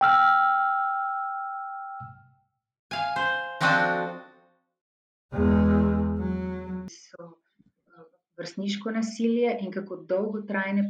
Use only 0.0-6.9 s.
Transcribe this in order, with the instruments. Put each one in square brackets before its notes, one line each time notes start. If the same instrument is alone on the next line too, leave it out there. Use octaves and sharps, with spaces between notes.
[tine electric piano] G5 E6 F6
[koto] F5 G#5
C5
F3 C4 D4 F#4 A4 D#5
[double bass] E2 G#3
F#3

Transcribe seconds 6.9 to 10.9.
so vrstniško nasilje in kako dolgotrajne